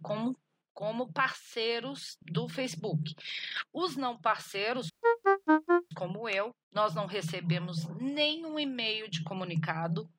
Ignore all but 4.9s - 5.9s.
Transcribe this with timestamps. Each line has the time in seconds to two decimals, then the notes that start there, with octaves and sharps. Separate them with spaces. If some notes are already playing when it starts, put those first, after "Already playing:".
5.05 A#4
5.26 G4
5.48 D#4
5.70 F4